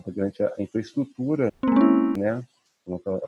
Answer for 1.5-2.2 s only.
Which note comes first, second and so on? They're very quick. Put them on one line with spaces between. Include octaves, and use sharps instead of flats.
C4 A#3 G#3 C#4 E4